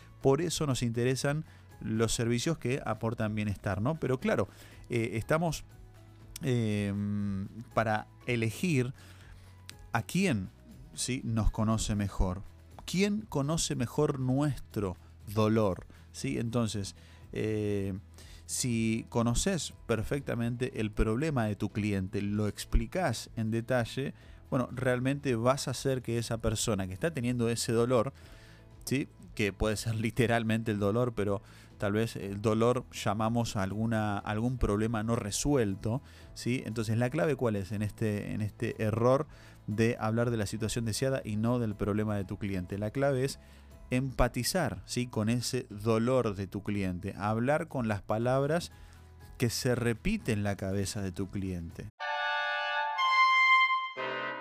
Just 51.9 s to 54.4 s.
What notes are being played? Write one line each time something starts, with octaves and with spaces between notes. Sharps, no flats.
D5 F5 F#5 G#5 A5
C6
C3 A3 D4 D#4 B4 C5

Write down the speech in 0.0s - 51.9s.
Por eso nos interesan los servicios que aportan bienestar, ¿no? Pero claro, eh, estamos em, para elegir a quién ¿sí? nos conoce mejor. ¿Quién conoce mejor nuestro dolor? ¿sí? Entonces, eh, si conoces perfectamente el problema de tu cliente, lo explicas en detalle, bueno, realmente vas a hacer que esa persona que está teniendo ese dolor, ¿sí? que puede ser literalmente el dolor, pero tal vez el dolor llamamos alguna, algún problema no resuelto. ¿sí? Entonces, ¿la clave cuál es en este, en este error de hablar de la situación deseada y no del problema de tu cliente? La clave es empatizar ¿sí? con ese dolor de tu cliente, hablar con las palabras que se repiten en la cabeza de tu cliente.